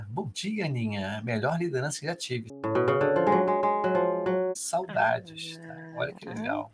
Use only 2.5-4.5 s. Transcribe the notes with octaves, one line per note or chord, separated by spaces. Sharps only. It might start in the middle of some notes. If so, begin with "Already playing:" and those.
Already playing: C#3
A2
B2
C#3
D3
F3
G#3
F#3
G#3
G#3
F#3
F3
F#3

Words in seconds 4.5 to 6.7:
Saudades. Tá? Olha que legal.